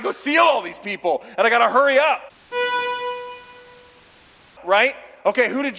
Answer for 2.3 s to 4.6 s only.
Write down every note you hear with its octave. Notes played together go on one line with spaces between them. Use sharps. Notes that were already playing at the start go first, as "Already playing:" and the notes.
B4